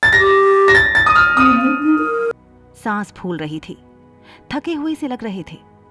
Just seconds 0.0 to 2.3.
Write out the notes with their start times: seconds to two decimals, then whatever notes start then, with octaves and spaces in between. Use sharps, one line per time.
0.03 A6
0.13 G4 A#6
0.68 A#6
0.75 A6
0.95 A6
1.06 D#6
1.16 F6
1.36 C4 D#6
1.52 A#3
1.61 C4
1.67 D4
1.83 D#4
1.98 A#4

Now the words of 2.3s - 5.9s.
सांस फूल रही थी। थके हुए से लग रहे थे,